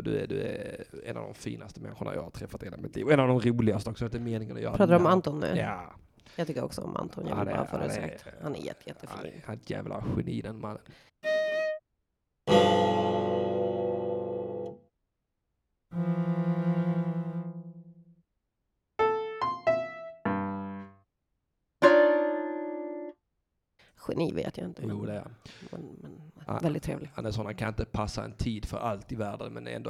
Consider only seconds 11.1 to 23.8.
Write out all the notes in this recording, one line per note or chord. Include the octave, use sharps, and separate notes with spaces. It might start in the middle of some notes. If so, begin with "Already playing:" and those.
D#5
B1 G2 F3
E3 F3
A4
C6
E5
G2
D4 D#4 F4 C#5 D5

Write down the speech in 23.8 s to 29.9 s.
Geni vet jag inte. Jo det är han. men, men Ja. väldigt trevlig. Han är sån, han kan inte passa en tid för allt i världen men ändå